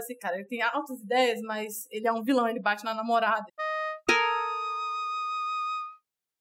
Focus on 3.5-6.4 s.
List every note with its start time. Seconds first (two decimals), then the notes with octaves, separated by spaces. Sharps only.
3.59 D#5
4.09 A4 A#4 G#5 D#6